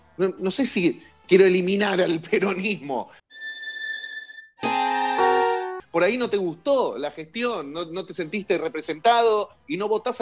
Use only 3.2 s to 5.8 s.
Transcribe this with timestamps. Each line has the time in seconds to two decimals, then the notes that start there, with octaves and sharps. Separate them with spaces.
3.36 A6
4.63 C4 G#4 G5 A5 A#5
5.18 F#4 A#4